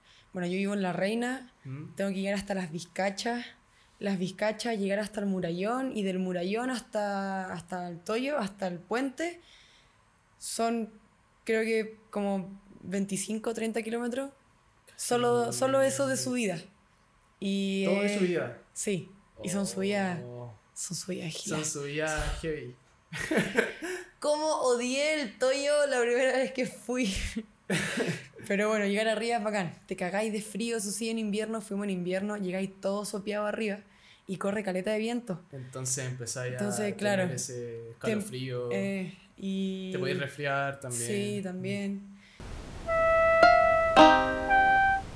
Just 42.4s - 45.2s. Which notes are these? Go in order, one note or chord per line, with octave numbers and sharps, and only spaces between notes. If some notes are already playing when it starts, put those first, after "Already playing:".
E5
F5
C4 D#4 G4
G5